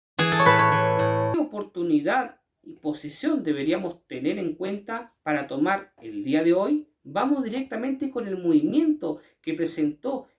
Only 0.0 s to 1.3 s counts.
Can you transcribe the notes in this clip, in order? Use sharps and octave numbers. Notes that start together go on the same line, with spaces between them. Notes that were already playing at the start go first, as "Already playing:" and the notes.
E3 G#4
A4
C#5
A2 B4
C#5
E3
A2